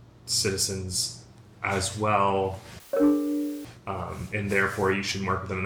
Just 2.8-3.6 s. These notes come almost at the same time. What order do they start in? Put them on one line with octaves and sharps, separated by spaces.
C#5 A#4 D4 G#4